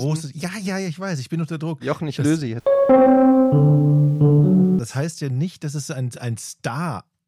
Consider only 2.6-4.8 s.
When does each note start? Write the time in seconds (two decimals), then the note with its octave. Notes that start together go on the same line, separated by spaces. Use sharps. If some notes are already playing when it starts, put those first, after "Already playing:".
2.66 C#5
2.89 C4
3.52 D3
4.21 D3
4.44 F#3